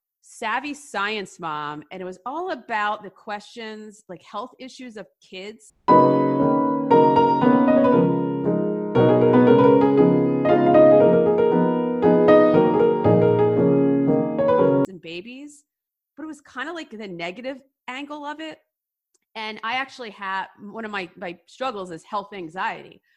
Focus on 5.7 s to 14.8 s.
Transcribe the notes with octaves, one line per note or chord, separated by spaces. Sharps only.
C#3 F#3 A#3 D#4 B4 B5
D#3 A#3 C#4
C#3 F#3 A#3 D#4 A#4 A#5
A#4 A#5
D#3 A#3 B3 C#4 B4
D#5
C#5
B4
C#3 F3 G#3 A#4
F3 G#3 D#4
B2 F#3 B3 D#4 A#4
G#4
A#4
B3 B4
C#3 G#3 C#4 A#4
B4
A#4
G#4
C#3 F3 B3 D#4 G#4
D#5
C#3 G#3 B3 D#4 F4 F5
F5
D#4 D#5
G#4
F3 A#3 D#4 A#4
A#4
G#4
A#4
F3 B3 D#4
F3 B3 D#4 G#4
D#4 D#5
D#3 F#3 A#3 A#4
G#4
A#4
A#2 F3 A#3 D#4 G#4
A#4
G#4
C#3 F3 A#3 C#4
D#3 A#3 D#4
C#5
B4
C#3 F#3 C#4 A#4